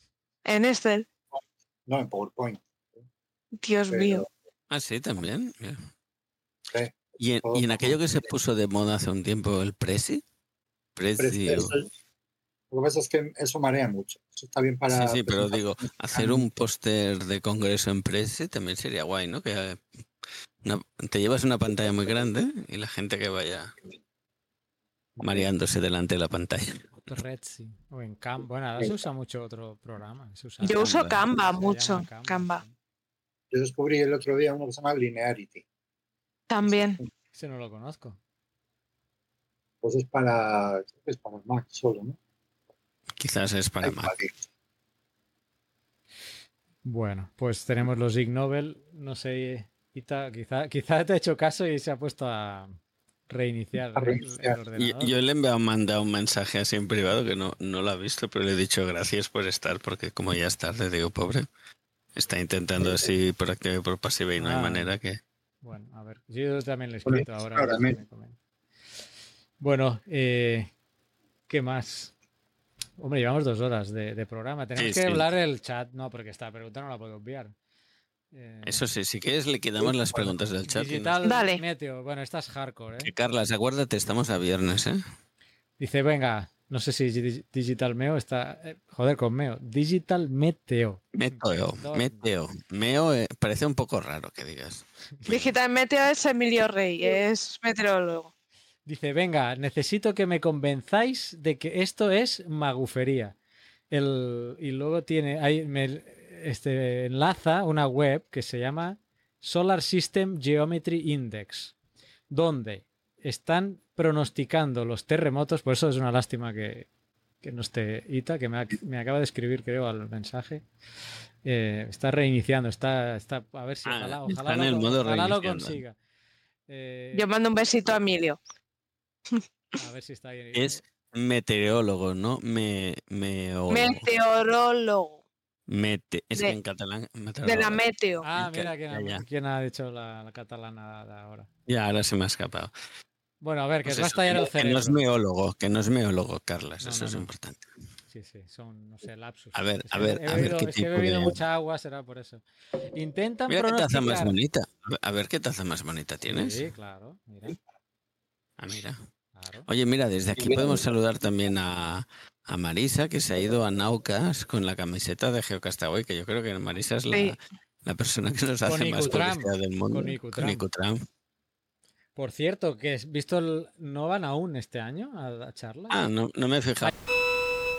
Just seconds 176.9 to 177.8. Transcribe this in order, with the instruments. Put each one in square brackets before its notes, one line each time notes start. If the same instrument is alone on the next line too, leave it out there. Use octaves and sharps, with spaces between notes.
[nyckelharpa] B4 [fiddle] E6